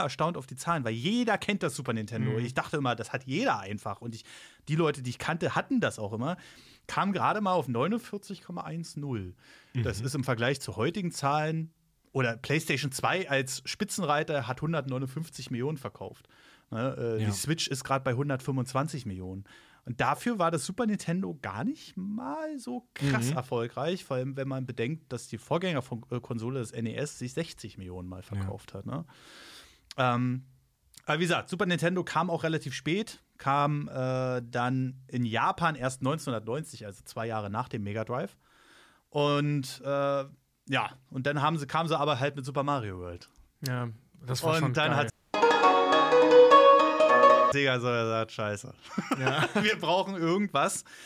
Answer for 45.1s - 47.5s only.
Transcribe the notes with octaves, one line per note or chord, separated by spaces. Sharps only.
G#3 G#4
A#4
G#4
C#4 F#4
D#3 G#4
B4
D#4
B4
D#4 C#5
D#4 D#5
D#5
B2 C#5
C#5
D#5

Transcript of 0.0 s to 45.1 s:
erstaunt auf die Zahlen, weil jeder kennt das Super Nintendo. Ich dachte immer, das hat jeder einfach. Und ich, die Leute, die ich kannte, hatten das auch immer. Kam gerade mal auf 49,10. Das ist im Vergleich zu heutigen Zahlen oder PlayStation 2 als Spitzenreiter hat 159 Millionen verkauft. Ne, äh, Ja. Die Switch ist gerade bei 125 Millionen. Und dafür war das Super Nintendo gar nicht mal so krass erfolgreich, vor allem wenn man bedenkt, dass die Vorgängerkonsole des NES sich 60 Millionen Mal verkauft hat. Ne? Ähm, aber wie gesagt, Super Nintendo kam auch relativ spät, kam äh, dann in Japan erst 1990, also zwei Jahre nach dem Mega Drive. Und äh, ja, und dann haben sie, kam sie aber halt mit Super Mario World. Ja, das war schon Und dann geil. hat